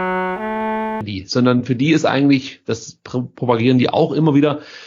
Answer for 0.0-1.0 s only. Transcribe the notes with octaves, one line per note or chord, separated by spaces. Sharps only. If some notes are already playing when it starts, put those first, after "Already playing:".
Already playing: F#3
A3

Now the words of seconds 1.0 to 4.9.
die, sondern für die ist eigentlich, das propagieren die auch immer wieder,